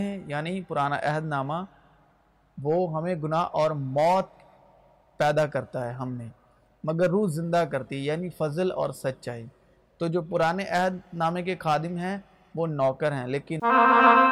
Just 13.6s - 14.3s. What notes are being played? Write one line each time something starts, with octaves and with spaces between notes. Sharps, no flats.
A#3
C4
A#3
C4
A#3
C4
A#3
C4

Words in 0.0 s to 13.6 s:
ہیں یعنی پرانا عہد نامہ وہ ہمیں گناہ اور موت پیدا کرتا ہے ہم نے مگر روح زندہ کرتی یعنی فضل اور سچائی۔ تو جو پرانے عہد نامے کے خادم ہیں، وہ نوکر ہیں، لیکن